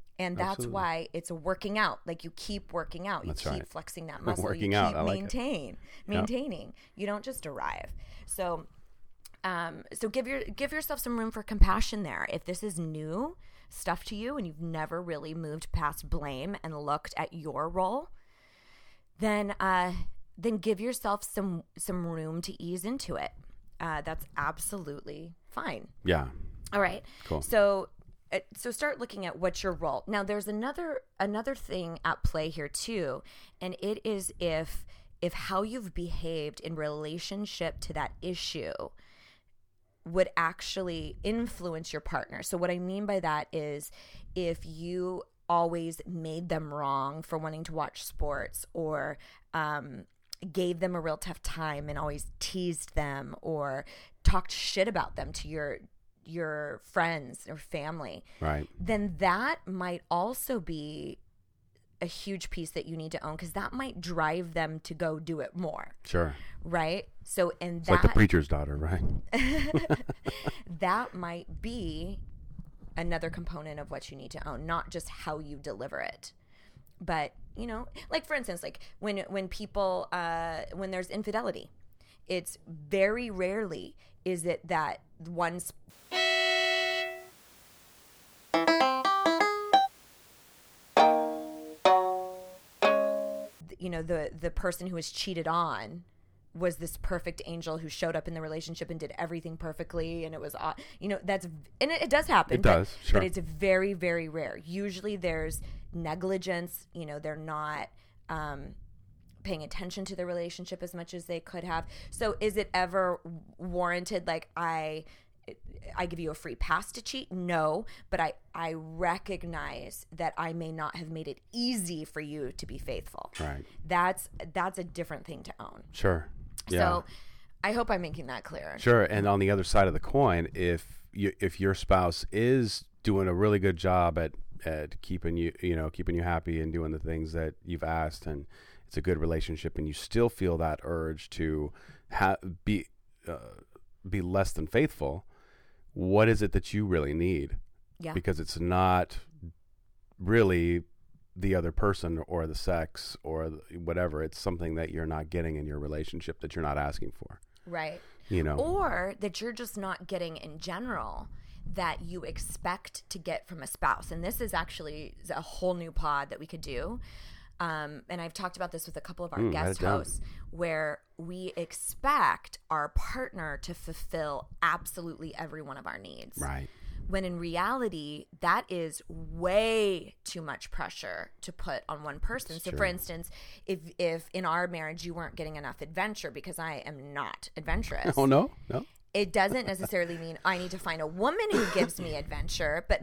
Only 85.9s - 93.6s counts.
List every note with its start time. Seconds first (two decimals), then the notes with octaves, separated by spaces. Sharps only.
86.12 F#4 E5
88.54 E3
88.67 E4
88.80 C4
89.05 G4
89.26 E4
89.40 G#4
89.73 G5
90.97 D#3 A#3 G5
91.85 F#3 F#4
92.82 G#3 C#4